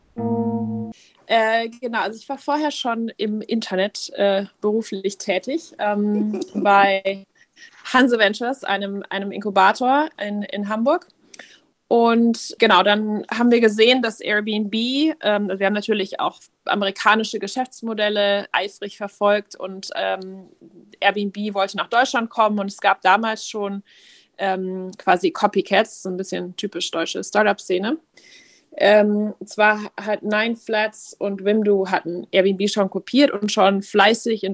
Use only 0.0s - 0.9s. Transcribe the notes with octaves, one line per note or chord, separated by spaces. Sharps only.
A2 A#3